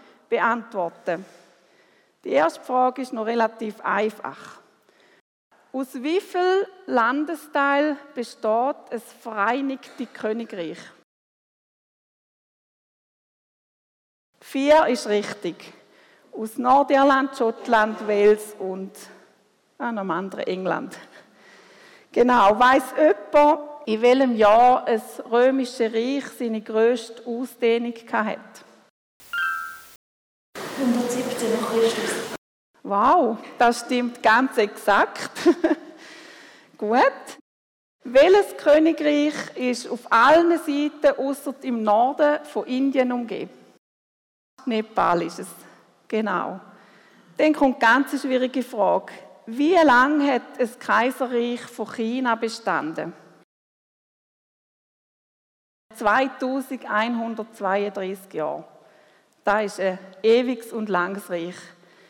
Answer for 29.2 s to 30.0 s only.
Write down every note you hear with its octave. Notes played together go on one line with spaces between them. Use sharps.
E6 F6 G6